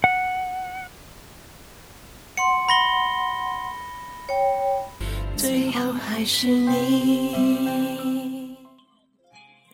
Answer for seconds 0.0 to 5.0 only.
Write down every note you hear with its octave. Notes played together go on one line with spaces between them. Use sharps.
F#5
F#5 C6 C#7
B5 A#6 G7
C#5 G5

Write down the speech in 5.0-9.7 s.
最后还是你。